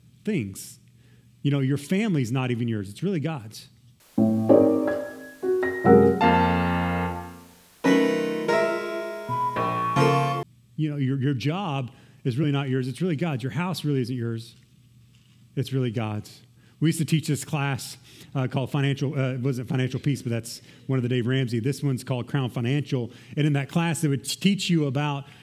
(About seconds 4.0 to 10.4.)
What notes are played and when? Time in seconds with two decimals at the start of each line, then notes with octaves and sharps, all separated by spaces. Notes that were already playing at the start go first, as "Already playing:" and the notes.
4.18 A2
4.49 C4 D#4 G#4 A#4 C#5 D5
4.88 G#6
5.43 F#4
5.63 A#6
5.84 F#2 C3 G#3 A#4 F#5 E6
6.21 F2 A#3 F5 A5
7.84 D#3 F#3 A3 C#4 F4 B4 B5
8.48 G#3 A#4 E5
9.29 B2 B5
9.56 A#1 C#6
9.96 C#3 F3 A#3 F4 A4